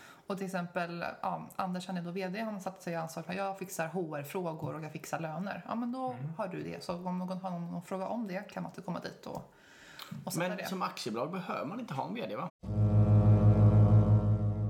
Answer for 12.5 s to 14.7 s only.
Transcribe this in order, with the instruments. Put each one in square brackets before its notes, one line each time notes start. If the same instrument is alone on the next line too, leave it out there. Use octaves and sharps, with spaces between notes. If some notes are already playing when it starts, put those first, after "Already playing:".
[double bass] A1 G#2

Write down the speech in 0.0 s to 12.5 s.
Och till exempel, ja, Anders han är då VD, han har satt sig ansvar för jag fixar HR-frågor och jag fixar löner. Ja, men då har du det. Så om någon har någon, fråga om det kan man inte komma dit och, och Men det. som aktiebolag behöver man inte ha en VD va?